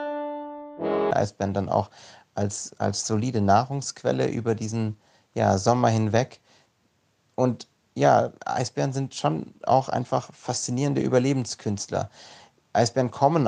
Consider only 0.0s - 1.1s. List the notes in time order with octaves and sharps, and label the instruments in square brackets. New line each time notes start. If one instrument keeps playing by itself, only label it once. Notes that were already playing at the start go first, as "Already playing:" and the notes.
Already playing: [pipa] D4
[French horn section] F#2 E3 G#3